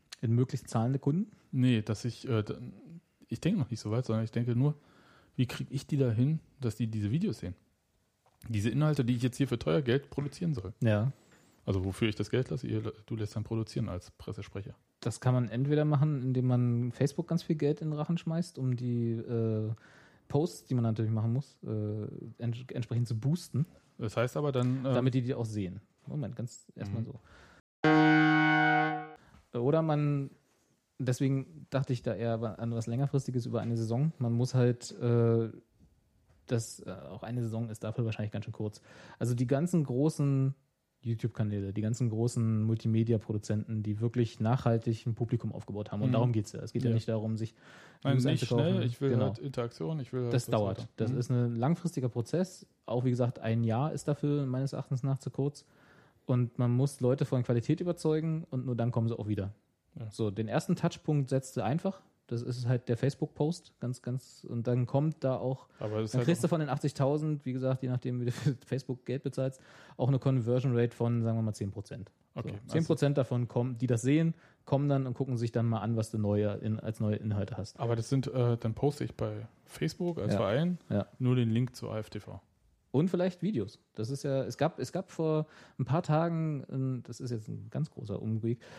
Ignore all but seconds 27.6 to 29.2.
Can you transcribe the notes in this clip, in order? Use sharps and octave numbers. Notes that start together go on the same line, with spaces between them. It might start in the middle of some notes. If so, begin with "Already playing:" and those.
D#3 F#5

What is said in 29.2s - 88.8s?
Oder man, deswegen dachte ich da eher an was längerfristiges über eine Saison. Man muss halt, äh, das äh, auch eine Saison ist dafür wahrscheinlich ganz schön kurz. Also die ganzen großen YouTube-Kanäle, die ganzen großen Multimedia-Produzenten, die wirklich nachhaltig ein Publikum aufgebaut haben. Und Mhm. darum geht's ja. Es geht ja, Ja. nicht darum, sich Nein, nicht schnell, ich will Genau. halt Interaktion, ich will halt Das dauert. weiter. Das Mhm. ist ein langfristiger Prozess. Auch wie gesagt, ein Jahr ist dafür meines Erachtens nach zu kurz. Und man muss Leute von Qualität überzeugen und nur dann kommen sie auch wieder. Ja. So, den ersten Touchpunkt setzt du einfach. Das ist halt der Facebook-Post, ganz, ganz, und dann kommt da auch, Aber dann halt kriegst du von den 80.000, wie gesagt, je nachdem, wie du für Facebook Geld bezahlst, auch eine Conversion Rate von, sagen wir mal, 10 Prozent. Okay, So, 10 Prozent davon kommen, die das sehen, kommen dann und gucken sich dann mal an, was du neue, in, als neue Inhalte hast. Aber das sind, äh, dann poste ich bei Facebook als Ja. Verein Ja. nur den Link zu AFTV. Und vielleicht Videos. Das ist ja, es gab, es gab vor ein paar Tagen, das ist jetzt ein ganz großer Umweg,